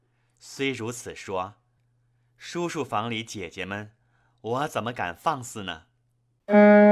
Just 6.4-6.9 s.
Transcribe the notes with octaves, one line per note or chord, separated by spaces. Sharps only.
G#3